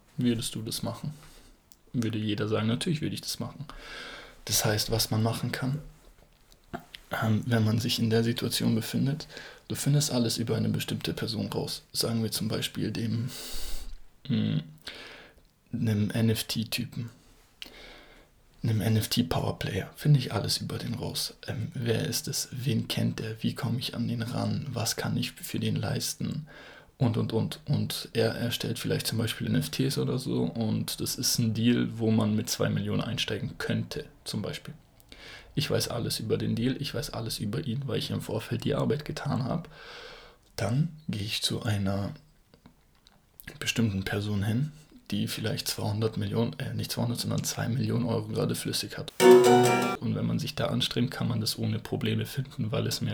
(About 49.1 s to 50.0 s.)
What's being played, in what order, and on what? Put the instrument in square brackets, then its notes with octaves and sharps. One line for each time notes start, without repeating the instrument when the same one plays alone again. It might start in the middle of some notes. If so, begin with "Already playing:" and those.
[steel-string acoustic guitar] F#3 B3 F4
C#3
D2 B2 A#4 F#5
E3 G3 A#3
G3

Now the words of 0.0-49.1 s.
Würdest du das machen? Würde jeder sagen, natürlich würde ich das machen. Das heißt, was man machen kann, ähm, wenn man sich in der Situation befindet, du findest alles über eine bestimmte Person raus. Sagen wir zum Beispiel dem, mh, hm, einem NFT-Typen einem NFT-Powerplayer. Finde ich alles über den raus. Ähm, wer ist es? Wen kennt der? Wie komme ich an den ran? Was kann ich für den leisten? Und, und, und. Und er erstellt vielleicht zum Beispiel NFTs oder so. Und das ist ein Deal, wo man mit 2 Millionen einsteigen könnte, zum Beispiel. Ich weiß alles über den Deal, ich weiß alles über ihn, weil ich im Vorfeld die Arbeit getan habe. Dann gehe ich zu einer bestimmten Person hin, die vielleicht 200 Millionen, äh, nicht 200, sondern 2 Millionen Euro gerade flüssig hat.